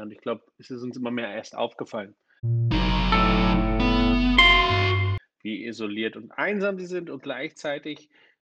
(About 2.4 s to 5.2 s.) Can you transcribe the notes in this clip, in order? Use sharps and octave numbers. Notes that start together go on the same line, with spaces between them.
A#2
F#1 F#3 D#4
A2 A4
B3
F#4 F5 C6
G2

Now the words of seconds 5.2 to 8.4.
wie isoliert und einsam sie sind und gleichzeitig,